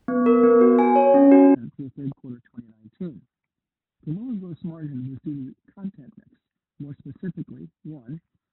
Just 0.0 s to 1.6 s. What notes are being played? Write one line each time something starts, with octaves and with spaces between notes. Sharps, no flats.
B3
A#4
B3
F#4
G#5
C#5
C#4
F#4